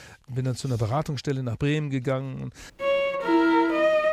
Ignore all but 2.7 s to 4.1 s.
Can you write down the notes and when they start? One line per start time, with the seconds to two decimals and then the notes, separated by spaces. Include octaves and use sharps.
2.81 C#5
3.22 E4 A#4
3.72 D#5